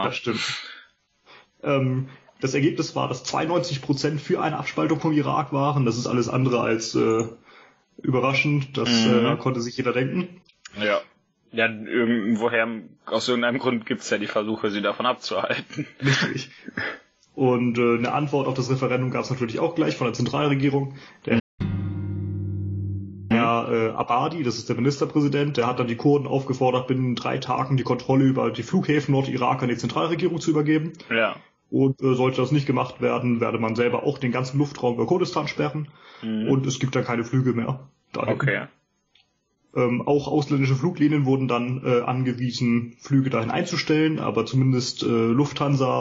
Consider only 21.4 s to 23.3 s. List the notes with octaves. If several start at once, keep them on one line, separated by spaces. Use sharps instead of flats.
G2 D#3 F3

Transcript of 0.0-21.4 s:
Das stimmt. Ähm, das Ergebnis war, dass 92% für eine Abspaltung vom Irak waren. Das ist alles andere als äh, überraschend. Das Mhm. äh, konnte sich jeder denken. Ja. Ja, irgendwoher, aus irgendeinem Grund gibt's ja die Versuche, sie davon abzuhalten. Richtig. Und äh, eine Antwort auf das Referendum gab es natürlich auch gleich von der Zentralregierung. Der Mhm.